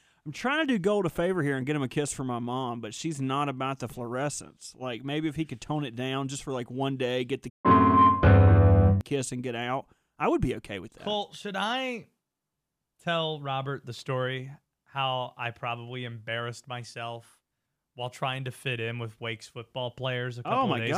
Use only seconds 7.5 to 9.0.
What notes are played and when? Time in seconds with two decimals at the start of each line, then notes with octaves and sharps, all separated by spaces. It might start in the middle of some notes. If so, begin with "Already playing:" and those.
7.65 F#2 A2 C3 C6
8.23 E2 G2 B3 C4 G#4
8.48 E3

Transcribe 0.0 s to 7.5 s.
I'm trying to do Gold a favor here and get him a kiss from my mom, but she's not about the fluorescence. Like maybe if he could tone it down just for like one day, get the